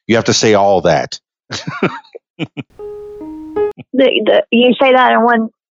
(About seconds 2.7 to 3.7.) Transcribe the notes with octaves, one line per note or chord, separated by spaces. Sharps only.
G#4
D#4
G#4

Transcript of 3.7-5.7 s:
the, you say that in one.